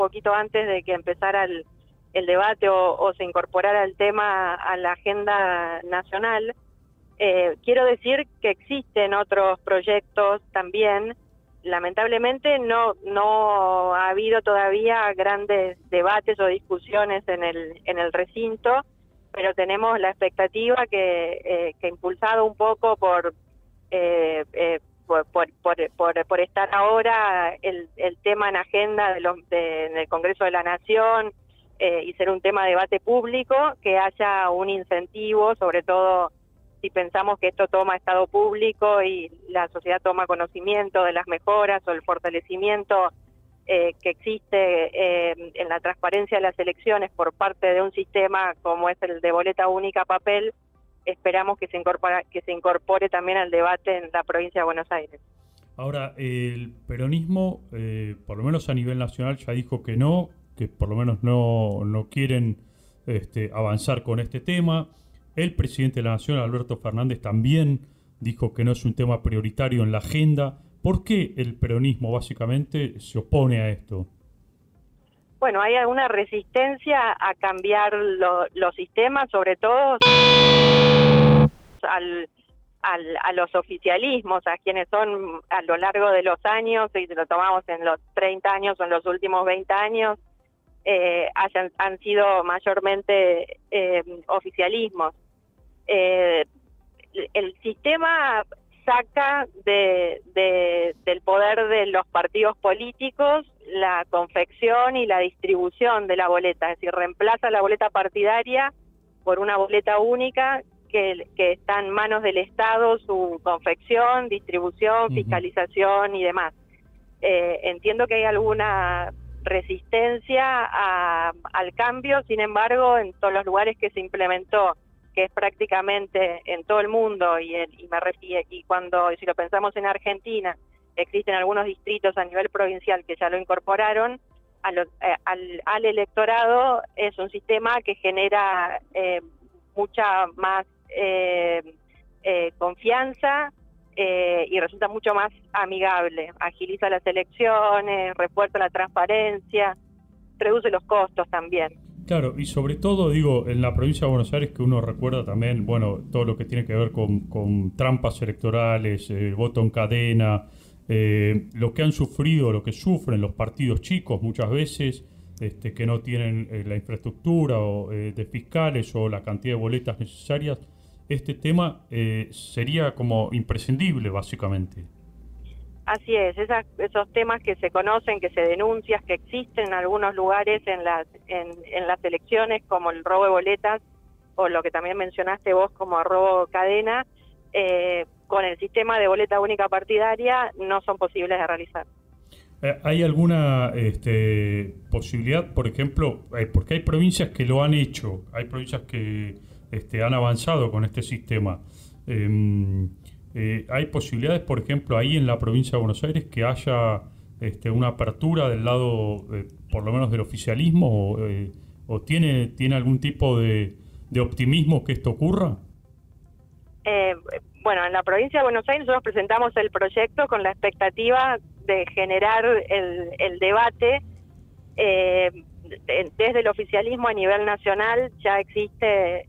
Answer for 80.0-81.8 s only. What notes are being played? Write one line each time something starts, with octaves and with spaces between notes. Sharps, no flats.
D2 B4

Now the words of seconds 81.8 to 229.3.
al, a los oficialismos, a quienes son a lo largo de los años, y lo tomamos en los 30 años o en los últimos 20 años, eh, hayan, han sido mayormente eh, oficialismos. Eh, el sistema saca de, del poder de los partidos políticos la confección y la distribución de la boleta, es decir, reemplaza la boleta partidaria por una boleta única que, está en manos del Estado su confección, distribución, fiscalización y demás. Eh, entiendo que hay alguna resistencia al cambio, sin embargo, en todos los lugares que se implementó, que es prácticamente en todo el mundo, y, y, me, y cuando, si lo pensamos en Argentina, existen algunos distritos a nivel provincial que ya lo incorporaron, eh, al, al, electorado es un sistema que genera eh, mucha más eh, eh, confianza eh, y resulta mucho más amigable. Agiliza las elecciones, refuerza la transparencia, reduce los costos también. Claro, y sobre todo, digo, en la provincia de Buenos Aires que uno recuerda también, bueno, todo lo que tiene que ver con, trampas electorales, el voto en cadena, lo que han sufrido, lo que sufren los partidos chicos muchas veces, este, que no tienen la infraestructura o, de fiscales o la cantidad de boletas necesarias este tema eh, sería como imprescindible, básicamente. Así es, esos temas que se conocen, que se denuncian, que existen en algunos lugares en las, en, las elecciones, como el robo de boletas, o lo que también mencionaste vos como robo cadena, eh, con el sistema de boleta única partidaria no son posibles de realizar. Eh, ¿Hay alguna este, posibilidad, por ejemplo, porque hay provincias que lo han hecho, hay provincias que este, han avanzado con este sistema. Em, eh, ¿Hay posibilidades, por ejemplo, ahí en la provincia de Buenos Aires que haya este, una apertura del lado, eh, por lo menos del oficialismo, o, eh, tiene, tiene algún tipo de, optimismo que esto ocurra? bueno, en la provincia de Buenos Aires nosotros presentamos el proyecto con la expectativa de generar el, el debate desde el oficialismo a nivel nacional ya existe